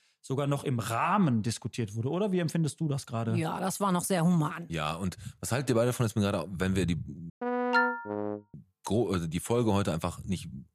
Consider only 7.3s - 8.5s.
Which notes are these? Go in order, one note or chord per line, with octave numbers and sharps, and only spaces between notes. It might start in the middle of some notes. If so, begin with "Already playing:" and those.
B3
A#5 F6 A6
G#2